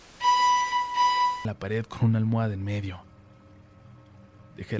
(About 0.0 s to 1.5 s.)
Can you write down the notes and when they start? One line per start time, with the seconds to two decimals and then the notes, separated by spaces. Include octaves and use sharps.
0.21 B5
0.96 B5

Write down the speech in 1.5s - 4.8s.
la pared con una almohada en medio. Dejé